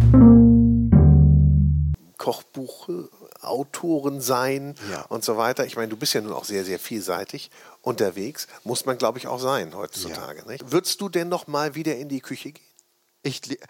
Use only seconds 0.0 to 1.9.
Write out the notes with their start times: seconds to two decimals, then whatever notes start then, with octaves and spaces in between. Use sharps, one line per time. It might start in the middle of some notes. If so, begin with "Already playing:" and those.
Already playing: C2 A#2
0.14 C4
0.21 A#3
0.92 D#2 D3 G3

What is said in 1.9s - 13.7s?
Kochbuch Autoren sein Ja. und so weiter. Ich meine, du bist ja nun auch sehr, sehr vielseitig unterwegs. Muss man, glaube ich, auch sein heutzutage, nicht? Würdest du denn noch mal wieder in die Küche gehen? Ich,